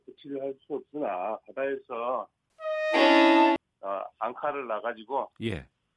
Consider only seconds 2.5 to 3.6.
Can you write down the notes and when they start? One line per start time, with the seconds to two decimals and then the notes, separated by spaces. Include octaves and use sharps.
2.61 D#5
2.93 C#4 D4 E4 A5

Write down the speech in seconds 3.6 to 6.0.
어, 앙카를 놔가지고 예.